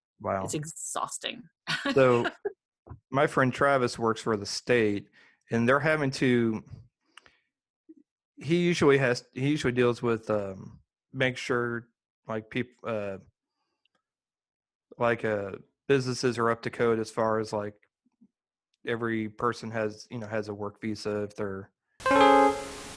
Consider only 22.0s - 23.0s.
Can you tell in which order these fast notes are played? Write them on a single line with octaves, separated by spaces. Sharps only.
C5 C#4 A4 G#4